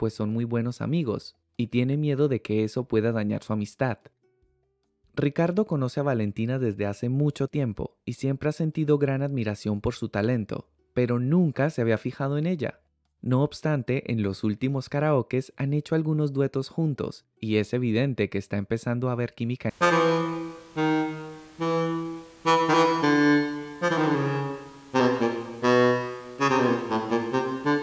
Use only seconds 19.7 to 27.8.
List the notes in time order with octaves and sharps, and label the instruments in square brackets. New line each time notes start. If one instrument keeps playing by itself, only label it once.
[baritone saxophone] F3
E3
D#3
E3
E3
D#3
E3
D3
F3
E3
D#3
D3
C#3
C3
B2
A#2
B2
C#3
C3
B2
A#2
A2
A#2
C3
D3